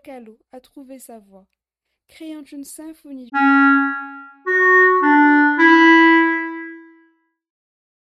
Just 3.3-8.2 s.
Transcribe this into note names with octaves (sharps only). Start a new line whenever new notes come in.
C#4
F#4
D4
E4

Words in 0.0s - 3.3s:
Kahlo a trouvé sa voix, créant une symphonie